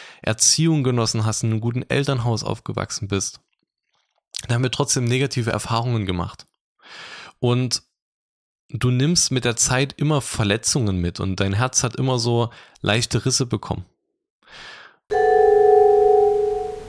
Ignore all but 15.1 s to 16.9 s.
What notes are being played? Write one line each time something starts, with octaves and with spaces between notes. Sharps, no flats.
G#4 A4 B4 F#5 G5